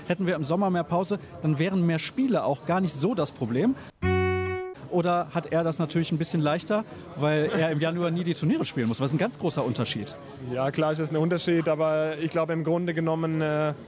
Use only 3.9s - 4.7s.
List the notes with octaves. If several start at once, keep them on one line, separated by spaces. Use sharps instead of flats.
F#2 F#4